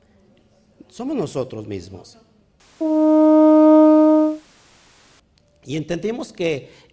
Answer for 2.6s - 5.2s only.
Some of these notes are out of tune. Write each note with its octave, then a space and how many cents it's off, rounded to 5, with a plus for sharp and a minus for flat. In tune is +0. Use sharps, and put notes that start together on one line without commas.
D#4 -10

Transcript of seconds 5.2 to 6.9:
Y entendimos que,